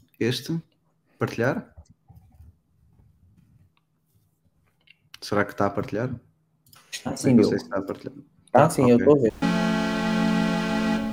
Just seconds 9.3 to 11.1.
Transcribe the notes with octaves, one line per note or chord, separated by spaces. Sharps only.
F3 A3 C#4